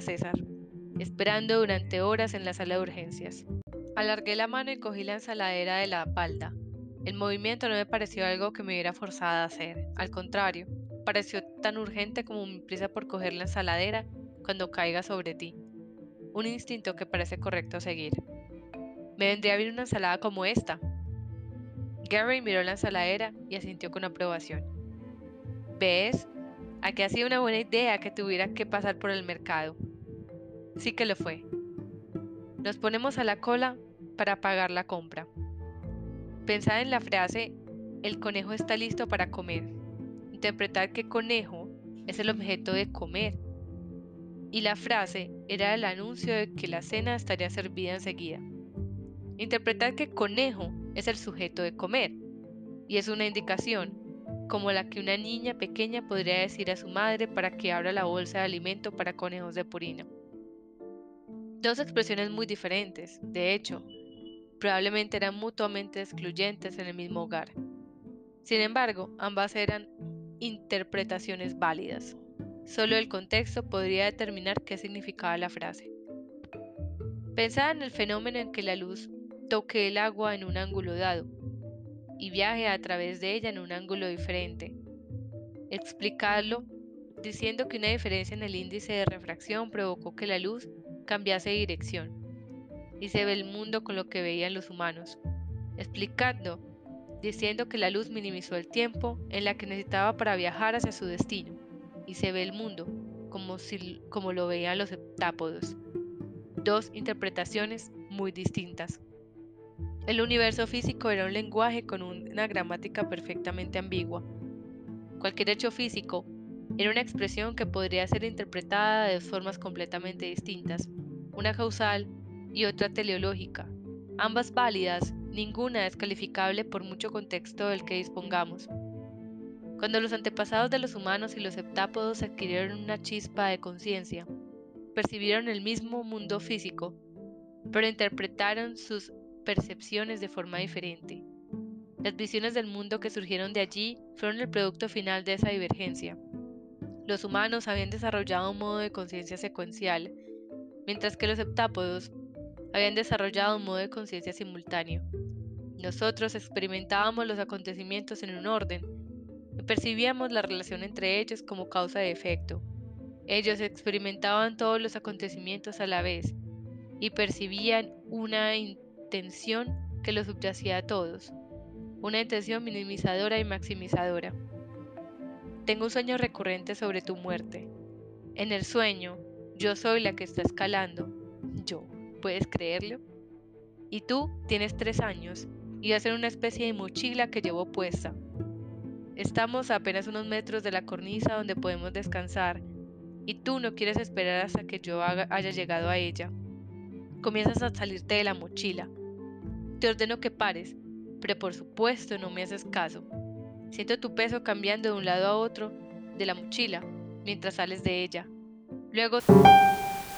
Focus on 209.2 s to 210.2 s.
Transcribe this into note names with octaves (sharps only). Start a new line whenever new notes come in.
F#2 C#3 G3
G5